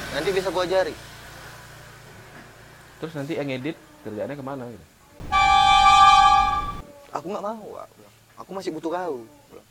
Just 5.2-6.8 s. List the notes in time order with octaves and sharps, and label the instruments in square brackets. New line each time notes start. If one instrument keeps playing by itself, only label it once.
[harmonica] G5 G#5 [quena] D6